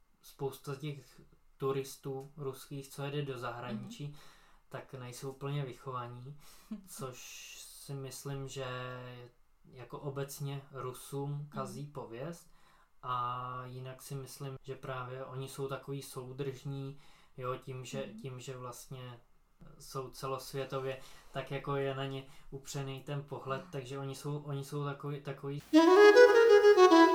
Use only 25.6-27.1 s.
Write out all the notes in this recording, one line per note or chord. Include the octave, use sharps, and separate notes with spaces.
D#4
E4
F#4
G#4
B4
G#4
A#4
G#4
G#4
F#4
E4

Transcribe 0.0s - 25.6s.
spousta těch turistů ruských, co jede do zahraničí, mm-hmm. tak nejsou úplně vychovaní, což si myslím, že jako obecně Rusům kazí mm. pověst a jinak si myslím, že právě oni jsou takový soudržní, jo, tím, že, mm. tím, že vlastně jsou celosvětově, tak jako je na ně upřený ten pohled, takže oni jsou, oni jsou takový, takový